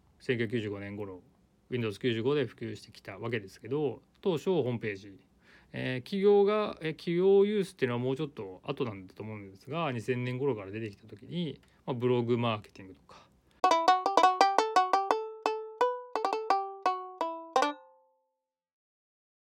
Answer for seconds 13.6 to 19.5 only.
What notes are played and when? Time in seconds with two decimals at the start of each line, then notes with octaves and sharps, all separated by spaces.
13.64 F#4
13.71 E4
13.88 F#4
14.06 G4
14.17 E4
14.23 F#4
14.41 G4
14.58 A4
14.76 F#4
14.93 G4
15.11 A4
15.46 A4
15.81 B4
16.15 A4
16.25 G4
16.33 A4
16.50 G4
16.86 F#4
17.21 E4
17.56 C4
17.62 D4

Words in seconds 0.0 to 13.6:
1995年頃 Windows95 で普及してきたわけですけど当初ホームページ えー企業が、えー企業ユースっていうのはもうちょっと後なんだと思うんですが2000年頃から出てきた時に、まあ、ブログマーケティングとか、